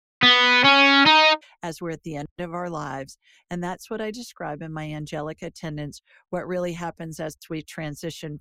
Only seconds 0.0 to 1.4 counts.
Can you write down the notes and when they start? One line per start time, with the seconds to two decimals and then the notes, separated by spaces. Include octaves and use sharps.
0.23 B3
0.64 C#4
1.06 D#4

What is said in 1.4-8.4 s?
as we're at the end of our lives. And that's what I describe in my angelic attendants, what really happens as we transition